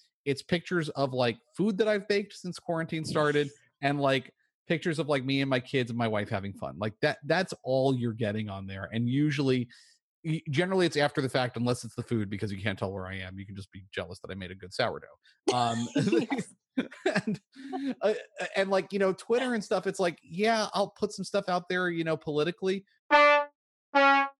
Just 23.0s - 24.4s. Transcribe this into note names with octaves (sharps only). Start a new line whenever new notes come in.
D4
C#4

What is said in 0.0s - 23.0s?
it's pictures of like food that i've baked since quarantine started and like pictures of like me and my kids and my wife having fun. Like that that's all you're getting on there. And usually generally it's after the fact unless it's the food because you can't tell where I am. You can just be jealous that I made a good sourdough. Um and uh, and like, you know, Twitter and stuff it's like, yeah, I'll put some stuff out there, you know, politically,